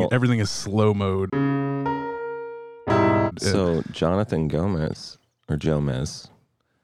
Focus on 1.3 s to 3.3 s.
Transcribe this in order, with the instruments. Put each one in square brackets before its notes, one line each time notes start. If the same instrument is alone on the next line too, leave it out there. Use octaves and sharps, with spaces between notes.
[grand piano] C#3
A#4
E1 G#2 G3 E4 E5